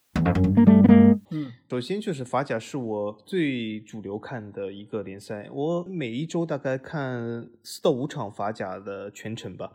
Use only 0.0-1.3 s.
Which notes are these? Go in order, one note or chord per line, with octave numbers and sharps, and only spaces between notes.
E2
F2
F#2
G2
A#3
G3 A3
B3
G#3 A#3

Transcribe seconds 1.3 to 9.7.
嗯，首先就是法甲是我最主流看的一个联赛，我每一周大概看四到五场法甲的全程吧。